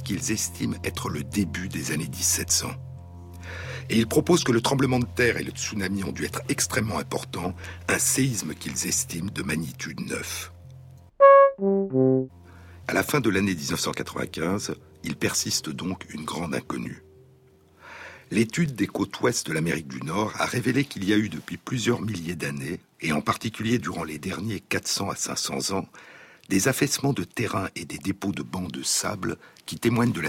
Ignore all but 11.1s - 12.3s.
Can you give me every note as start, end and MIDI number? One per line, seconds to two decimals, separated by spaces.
11.21 11.45 73
11.61 11.83 55
11.92 12.20 48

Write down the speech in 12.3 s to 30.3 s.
À la fin de l'année 1995, il persiste donc une grande inconnue. L'étude des côtes ouest de l'Amérique du Nord a révélé qu'il y a eu depuis plusieurs milliers d'années, et en particulier durant les derniers 400 à 500 ans, des affaissements de terrain et des dépôts de bancs de sable qui témoignent de la